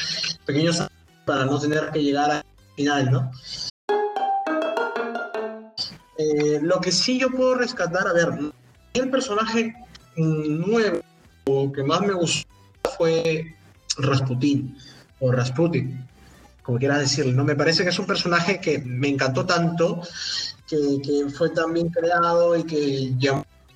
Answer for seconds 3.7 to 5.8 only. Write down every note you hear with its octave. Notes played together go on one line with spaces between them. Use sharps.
G#4
G5
D#4
E5
A#4
A#3
F5
A3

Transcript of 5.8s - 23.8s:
Eh, lo que sí yo puedo rescatar, a ver, el personaje mm, nuevo que más me gustó fue Rasputin o Rasputin, como quieras decirlo. ¿no? Me parece que es un personaje que me encantó tanto, que, fue tan bien creado y que llamó